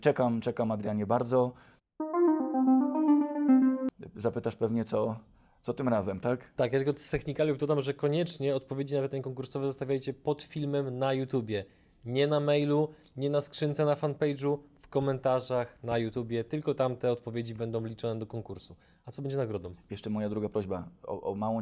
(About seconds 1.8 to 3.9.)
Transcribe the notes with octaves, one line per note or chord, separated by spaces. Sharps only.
D#4
F4
D#4
C4
C4
C4
D4
D#4
D4
D4
D4
C4
C4